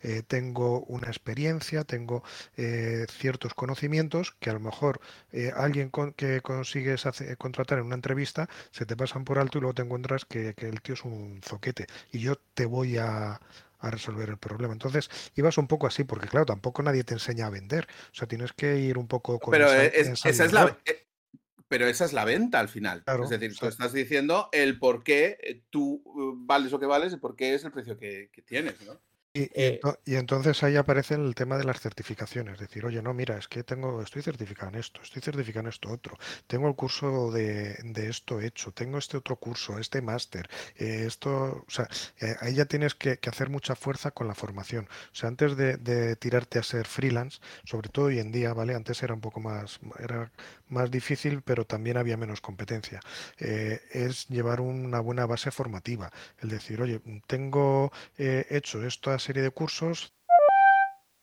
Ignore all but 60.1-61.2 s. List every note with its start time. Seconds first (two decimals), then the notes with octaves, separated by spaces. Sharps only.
60.29 F5
60.39 D5
60.49 G5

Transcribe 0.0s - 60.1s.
tengo una experiencia, tengo ciertos conocimientos que a lo mejor alguien que consigues contratar en una entrevista se te pasan por alto y luego te encuentras que el tío es un zoquete y yo te voy a, a resolver el problema. Entonces, ibas un poco así, porque claro, tampoco nadie te enseña a vender. O sea, tienes que ir un poco con Pero esa, es la eh, pero esa es la venta al final. es decir, tú estás diciendo el por qué eh, tú eh, vales lo que vales y por qué es el precio que, que tienes, ¿no? Eh, y, entonces ahí aparece el tema de las certificaciones, decir, oye, no, mira, es que tengo, estoy certificado en esto, estoy certificado en esto otro, tengo el curso de, esto hecho, tengo este otro curso, este máster, eh, esto, o sea, eh, ahí ya tienes que, hacer mucha fuerza con la formación. O sea, antes de, tirarte a ser freelance, sobre todo hoy en día, ¿vale? Antes era un poco más, era más difícil, pero también había menos competencia. es llevar una buena base formativa, el decir, oye, tengo hecho esto serie de cursos,